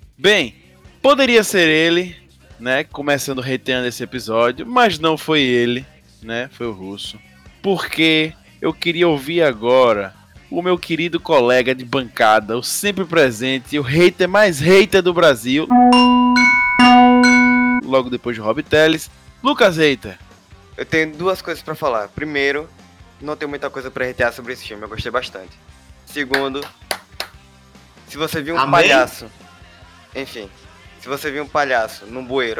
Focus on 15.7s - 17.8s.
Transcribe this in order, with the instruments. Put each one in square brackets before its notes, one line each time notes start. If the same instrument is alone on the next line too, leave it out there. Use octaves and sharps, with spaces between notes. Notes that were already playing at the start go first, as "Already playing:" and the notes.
Already playing: [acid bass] B3
[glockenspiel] B5
F#6 C#7
[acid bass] B3 [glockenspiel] B5
[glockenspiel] F#6 C#7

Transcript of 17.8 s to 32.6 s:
logo depois de Rob Teles, Lucas Hater. Eu tenho duas coisas para falar. Primeiro, não tenho muita coisa para hatear sobre esse filme, eu gostei bastante. Segundo, se você viu um Amém? palhaço, enfim, se você vir um palhaço num bueiro